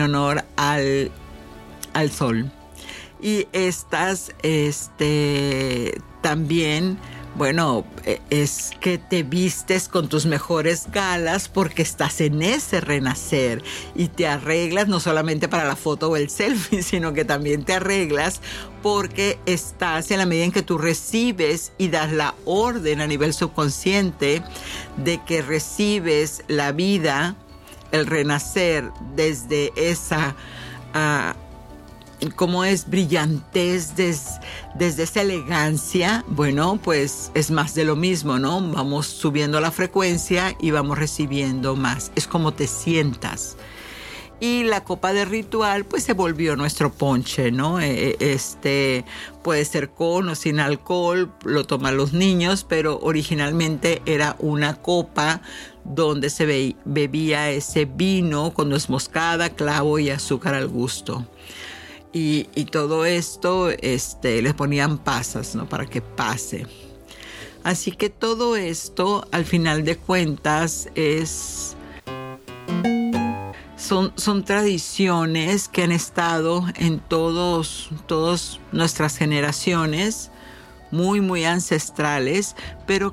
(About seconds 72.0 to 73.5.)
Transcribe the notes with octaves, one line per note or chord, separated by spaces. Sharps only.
C3
B2
F3 A3
A#3 F#5
G2 A#4 G#5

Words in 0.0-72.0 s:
honor al, al sol. Y estas, este, también bueno, e, es que te vistes con tus mejores galas porque estás en ese renacer y te arreglas no solamente para la foto o el selfie, sino que también te arreglas porque estás en la medida en que tú recibes y das la orden a nivel subconsciente de que recibes la vida, el renacer desde esa... Ah, cómo es brillantez desde esa elegancia, bueno, pues es más de lo mismo, ¿no? Vamos subiendo la frecuencia y vamos recibiendo más. Es como te sientas. Y la copa de ritual, pues se volvió nuestro ponche, ¿no? E, e, este puede ser con o sin alcohol, lo toman los niños, pero originalmente era una copa donde se bebía ese vino con moscada, clavo y azúcar al gusto. Y, todo esto este, les ponían pasas, ¿no? Para que pase. Así que todo esto, al final de cuentas, es,